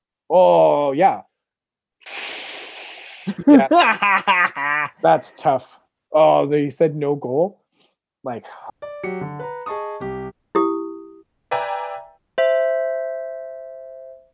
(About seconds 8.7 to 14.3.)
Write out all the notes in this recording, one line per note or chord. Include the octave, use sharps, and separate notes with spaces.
D5
F#3 G4 C#7
D3
B4 A#5
G#4 D#5 A5 C#6 D#6
C2 G4
E4 G4 D#6
B4 D5 E5 G5 G#5 A#5
C5 E5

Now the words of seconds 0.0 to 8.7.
Oh, yeah. Yeah, that's tough. Oh, they said no goal. Like, ah.